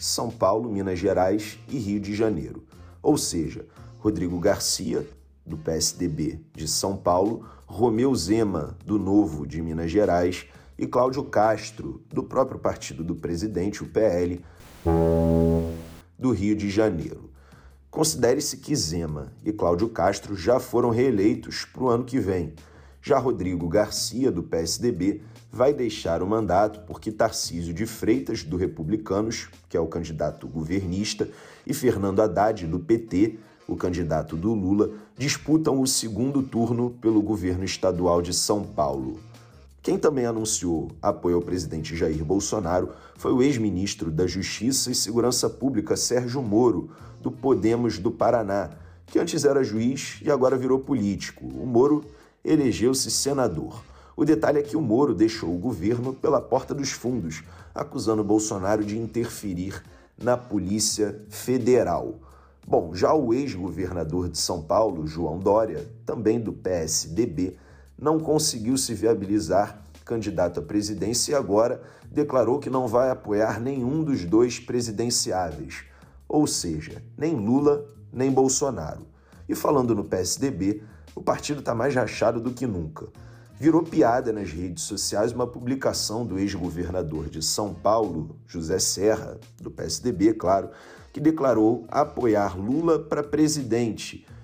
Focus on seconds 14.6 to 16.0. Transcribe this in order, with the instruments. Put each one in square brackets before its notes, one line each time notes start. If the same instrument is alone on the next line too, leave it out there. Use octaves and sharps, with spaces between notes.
[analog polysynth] E2